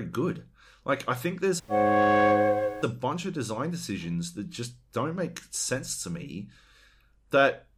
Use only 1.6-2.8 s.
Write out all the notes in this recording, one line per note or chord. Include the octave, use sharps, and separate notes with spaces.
G#2 C5 C#5 F#5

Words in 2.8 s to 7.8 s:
a bunch of design decisions that just don't make sense to me that